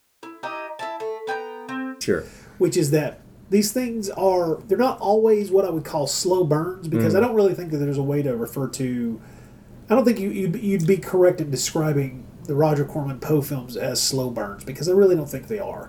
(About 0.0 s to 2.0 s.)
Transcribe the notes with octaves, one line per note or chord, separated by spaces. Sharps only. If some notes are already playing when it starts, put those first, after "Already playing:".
E4
D#4 E4 G4 D#5
E4 E5 A5
A3
B3 G5 G#5 A#5
C4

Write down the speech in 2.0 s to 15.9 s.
Sure. Which is that these things are they're not always what I would call slow burns because I Mm. don't really think that there's a way to refer to. I don't think you you'd, you'd be correct in describing the Roger Corman Poe films as slow burns because I really don't think they are.